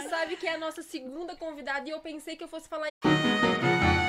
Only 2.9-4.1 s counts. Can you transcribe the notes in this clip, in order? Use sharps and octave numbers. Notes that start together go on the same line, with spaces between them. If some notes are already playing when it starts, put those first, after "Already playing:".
D#3 F#3 D#5
G#3 B3
F#3 A#3
C#3 F3 F#5
F2 G#2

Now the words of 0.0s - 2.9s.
tu sabe que é a nossa segunda convidada e eu pensei que eu fosse falar